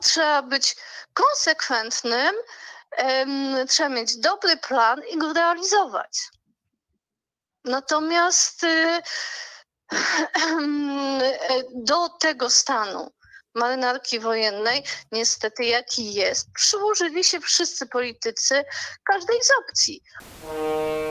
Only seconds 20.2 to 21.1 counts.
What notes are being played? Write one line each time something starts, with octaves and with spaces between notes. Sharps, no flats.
D#3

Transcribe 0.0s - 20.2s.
trzeba być konsekwentnym, trzeba mieć dobry plan i go realizować. Natomiast y, do tego stanu marynarki wojennej, niestety jaki jest, przyłożyli się wszyscy politycy każdej z opcji